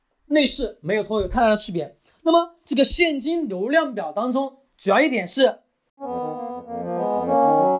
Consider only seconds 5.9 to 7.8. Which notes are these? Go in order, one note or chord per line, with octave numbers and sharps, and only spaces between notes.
C#4
F2 B3
D#3
A#3
F2
F2 A#3
F3 A#3
G#3 B3
F2
A#3 C#4
D#3
F#3